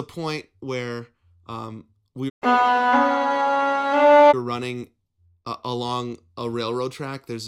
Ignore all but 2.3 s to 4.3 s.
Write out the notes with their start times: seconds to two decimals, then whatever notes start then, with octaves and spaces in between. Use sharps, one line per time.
2.44 B3
2.94 C#4
3.94 D4